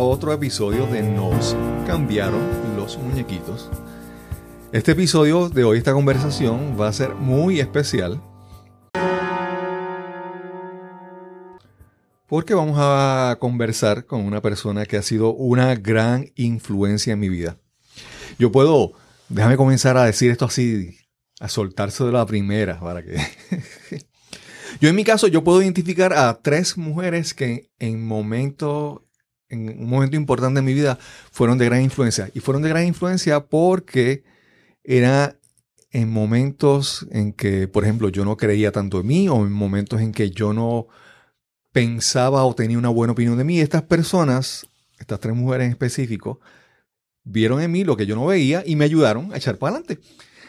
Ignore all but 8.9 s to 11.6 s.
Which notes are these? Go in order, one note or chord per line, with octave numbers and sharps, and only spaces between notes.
F3 F#3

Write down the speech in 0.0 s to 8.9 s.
otro episodio de Nos cambiaron los muñequitos. Este episodio de hoy, esta conversación, va a ser muy especial